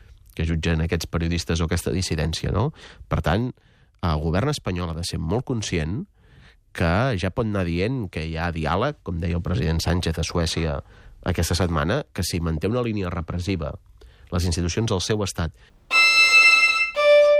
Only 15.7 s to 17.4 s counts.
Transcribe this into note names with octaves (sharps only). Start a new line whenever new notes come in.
E6 C7
D5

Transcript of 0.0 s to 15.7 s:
que jutgen aquests periodistes o aquesta dissidència, no? Per tant, el govern espanyol ha de ser molt conscient que ja pot anar dient que hi ha diàleg, com deia el president Sánchez a Suècia aquesta setmana, que si manté una línia repressiva les institucions del seu estat